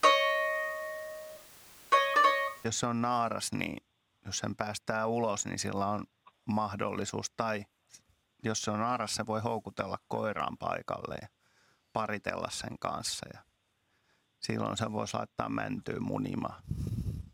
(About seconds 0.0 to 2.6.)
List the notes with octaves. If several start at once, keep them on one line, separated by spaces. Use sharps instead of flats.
C#5 D#5
C#5 D#5
D5
C#5 D#5